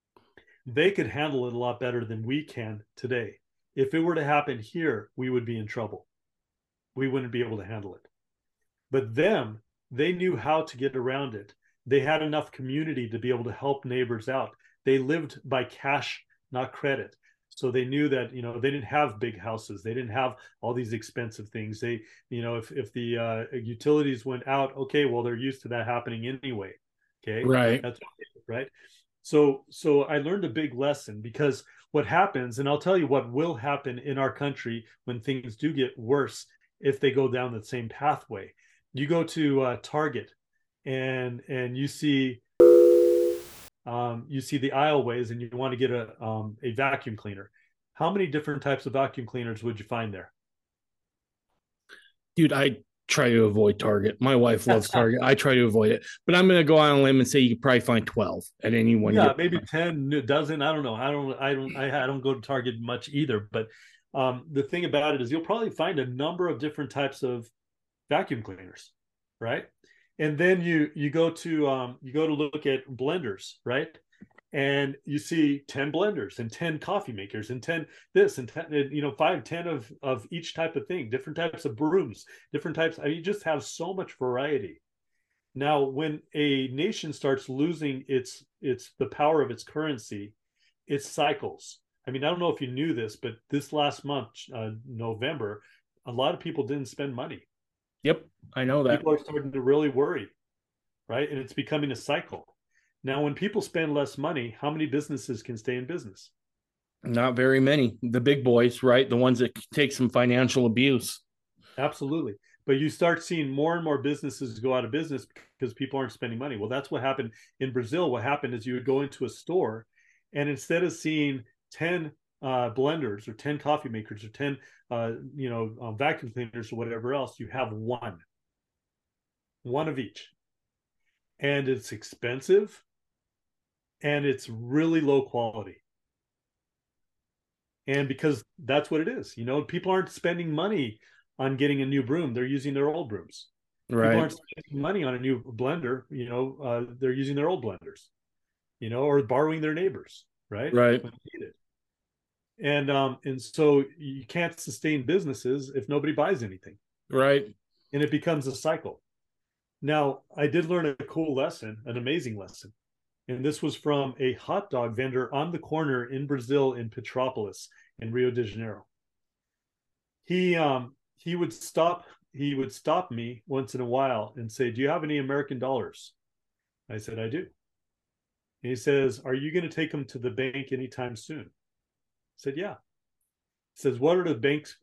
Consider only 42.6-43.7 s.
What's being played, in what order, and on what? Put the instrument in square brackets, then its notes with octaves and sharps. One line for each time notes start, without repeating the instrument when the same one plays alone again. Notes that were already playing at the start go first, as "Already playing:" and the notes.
Already playing: [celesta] F4 G#4 B4